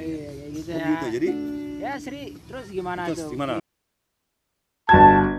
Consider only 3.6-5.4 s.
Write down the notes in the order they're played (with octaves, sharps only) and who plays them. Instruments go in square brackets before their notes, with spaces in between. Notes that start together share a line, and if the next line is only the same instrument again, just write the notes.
[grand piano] G1 F#4 G#6 [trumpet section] A5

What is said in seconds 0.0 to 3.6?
Iya, kayak gitu Oh ya. gitu. Jadi Ya Sri, terus gimana Terus tuh gimana?